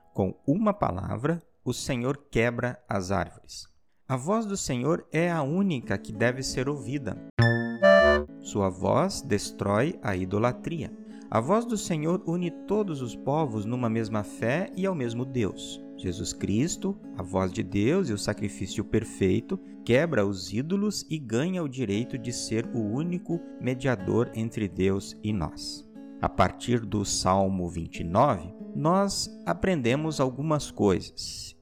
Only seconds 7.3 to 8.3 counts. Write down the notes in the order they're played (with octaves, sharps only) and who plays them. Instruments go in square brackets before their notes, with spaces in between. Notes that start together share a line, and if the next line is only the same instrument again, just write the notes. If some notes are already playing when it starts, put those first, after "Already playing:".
[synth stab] A#2 A6 [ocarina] A#3
[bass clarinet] G3 [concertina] D5 [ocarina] E5
[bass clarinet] D2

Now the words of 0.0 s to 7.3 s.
Com uma palavra, o Senhor quebra as árvores. A voz do Senhor é a única que deve ser ouvida.